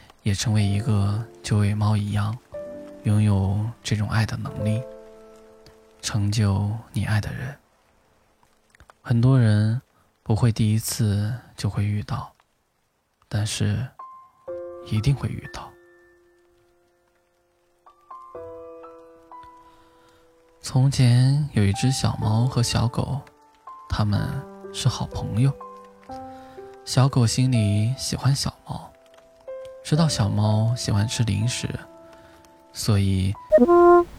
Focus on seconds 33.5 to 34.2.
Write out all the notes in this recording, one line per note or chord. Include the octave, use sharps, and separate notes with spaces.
D#5
B3
F4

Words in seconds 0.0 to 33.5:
也成为一个九尾猫一样，拥有这种爱的能力，成就你爱的人。很多人不会第一次就会遇到，但是一定会遇到。从前有一只小猫和小狗，它们是好朋友。小狗心里喜欢小猫，知道小猫喜欢吃零食，所以